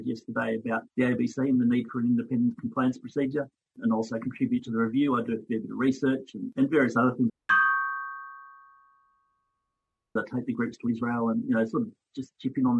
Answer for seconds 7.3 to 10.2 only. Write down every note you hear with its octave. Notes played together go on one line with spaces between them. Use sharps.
C#6 D#6 G6 G#6